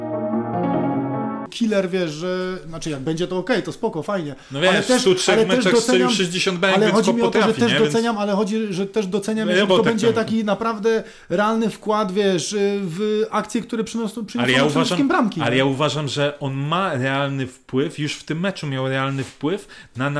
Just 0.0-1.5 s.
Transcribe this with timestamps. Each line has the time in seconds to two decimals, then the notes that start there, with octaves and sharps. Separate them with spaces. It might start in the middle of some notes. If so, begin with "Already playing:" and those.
Already playing: A#2 D#4
0.13 A3
0.33 A#2
0.53 F3 F4
0.63 C#4
0.73 C3 D#4
0.83 C#4
0.94 C3
1.14 A3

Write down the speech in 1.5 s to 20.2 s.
killer, wiesz, że, znaczy jak będzie to okej, to spoko, fajnie. No wiesz, w 103 meczach strzelił 60 bramek, ale chodzi mi o to, że też nie? Więc- doceniam, ale chodzi, że też doceniam, No, bo to tak będzie tam- taki naprawdę realny wkład, wiesz, w akcje, które przyniosą, przyniosą Ale ja, uważam, bramki. ale nie? ja uważam, że on ma realny wpływ, już w tym meczu miał realny wpływ na